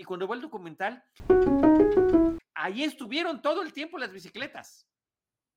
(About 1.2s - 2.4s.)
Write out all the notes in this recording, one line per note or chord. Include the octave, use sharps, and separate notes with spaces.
F#4
C#4
D#4
G#4
F#4
E4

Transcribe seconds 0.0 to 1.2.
Y cuando va el documental,